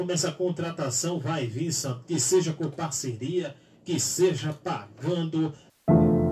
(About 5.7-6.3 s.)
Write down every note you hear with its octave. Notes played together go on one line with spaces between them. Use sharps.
F1 E2 D3 F3 A3 E5